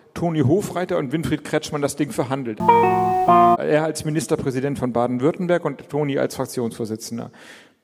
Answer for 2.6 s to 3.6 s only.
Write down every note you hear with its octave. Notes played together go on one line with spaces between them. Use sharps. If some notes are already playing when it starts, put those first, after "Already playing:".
Already playing: A2 F3
A#4
F#4
A#2 F3 F4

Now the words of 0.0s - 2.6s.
Toni Hofreiter und Winfried Kretschmann das Ding verhandelt.